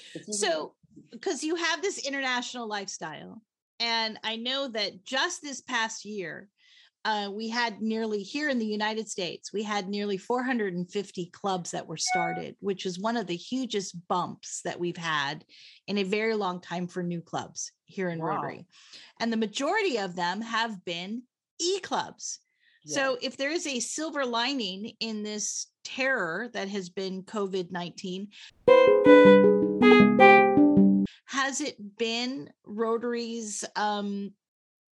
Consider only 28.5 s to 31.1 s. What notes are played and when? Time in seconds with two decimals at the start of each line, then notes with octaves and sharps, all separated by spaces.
28.68 B4 C5
28.87 G#4
29.05 D4 B4
29.25 G3
29.44 G#4
29.62 D#4
29.81 B3 G#4
30.00 G#3
30.19 G4 C5
30.38 G4
30.57 D4
30.77 G3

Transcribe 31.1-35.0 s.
has it been Rotary's um,